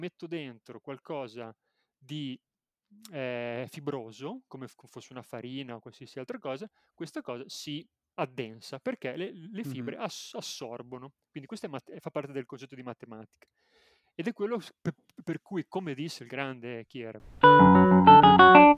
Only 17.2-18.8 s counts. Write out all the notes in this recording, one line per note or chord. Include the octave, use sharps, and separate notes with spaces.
D3 B4
F#2
F#3
F#2
D3 A4
F#2 G#4
F#3 F#4
D4